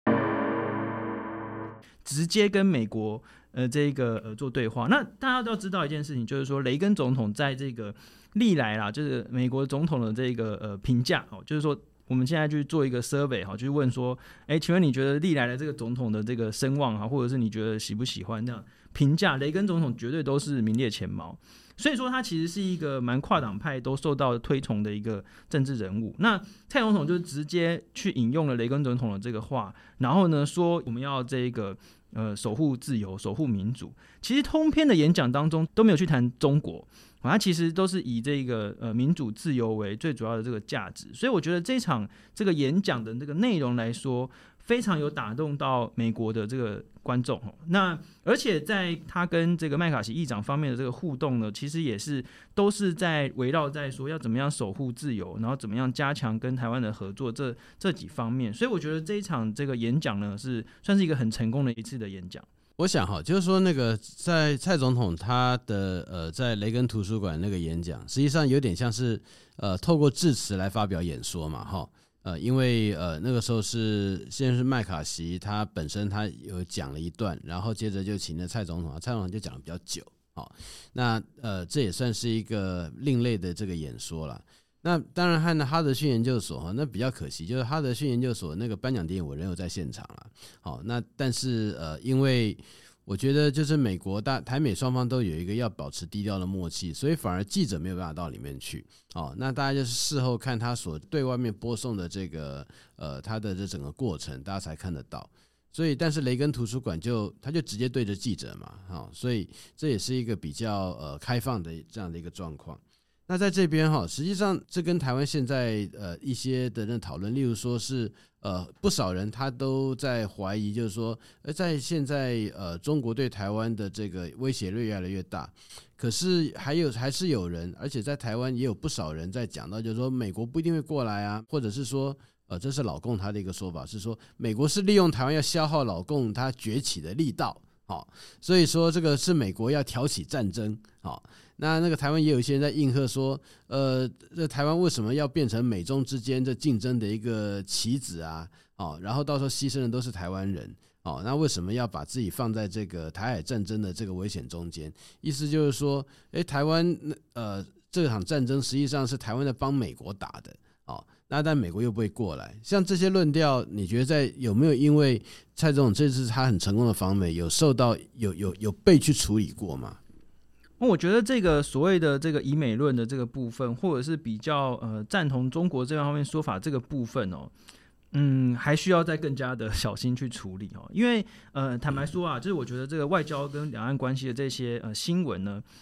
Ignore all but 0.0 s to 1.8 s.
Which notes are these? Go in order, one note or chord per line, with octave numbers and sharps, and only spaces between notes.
C#2 A2 G#3 A#3 D5